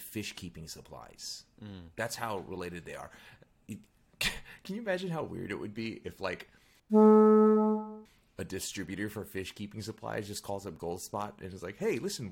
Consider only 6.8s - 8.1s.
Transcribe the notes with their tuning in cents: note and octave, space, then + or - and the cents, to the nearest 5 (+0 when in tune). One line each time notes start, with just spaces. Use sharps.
A3 -40